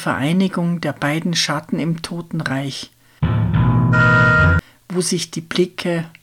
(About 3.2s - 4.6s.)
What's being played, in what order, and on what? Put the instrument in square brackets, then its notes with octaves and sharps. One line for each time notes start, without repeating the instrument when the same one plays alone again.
[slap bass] D#2 A2 F3
A1 B2 D#3
[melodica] A#4 B4 D#5
[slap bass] F2 D3 E3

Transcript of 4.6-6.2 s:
wo sich die Blicke